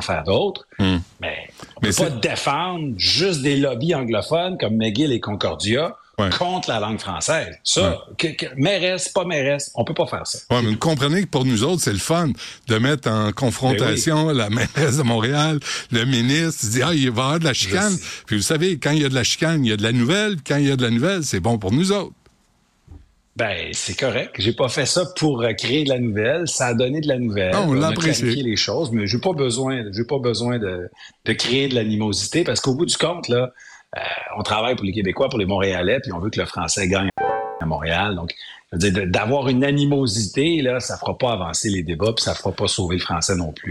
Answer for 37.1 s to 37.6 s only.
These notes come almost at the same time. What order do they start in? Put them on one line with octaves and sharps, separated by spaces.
G5 A4 B4 A5 C#5